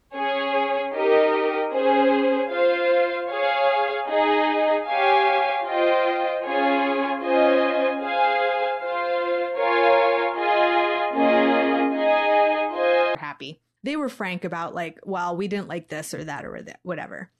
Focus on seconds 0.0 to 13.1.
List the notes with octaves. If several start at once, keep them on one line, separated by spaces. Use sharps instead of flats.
C#4 G#4 C#5
D#4 G4 A#4 D#5
C#4 G#4 C5
F4 C5 F5
G#4 C#5 F5
D#4 G#4 D#5
G4 C#5 F5 G#5
F4 C5 D#5 G5
C#4 F4 G#4 C#5 G#5
C#4 F4 C5 D#5 G#5
G#4 C5 F5 G#5
F4 C5 F5
F4 A#4 C#5 F5 G#5
F4 G#4 D#5 G#5
A#3 C#4 F4 G#4 D#5
D#4 G#4 D#5 G#5
F4 C5 D#5 G#5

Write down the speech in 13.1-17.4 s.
happy. They were frank about like, well, we didn't like this or that or that, whatever.